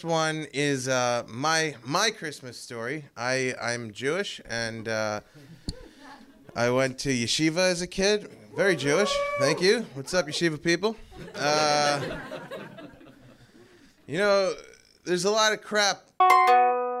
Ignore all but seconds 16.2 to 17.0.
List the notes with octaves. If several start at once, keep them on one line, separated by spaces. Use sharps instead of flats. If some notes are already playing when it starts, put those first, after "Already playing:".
Already playing: F#4
C6
B3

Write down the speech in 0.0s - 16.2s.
one is uh, my my Christmas story. I I'm Jewish and uh, I went to yeshiva as a kid. Very Jewish. Thank you. What's up, yeshiva people? Uh, you know, there's a lot of crap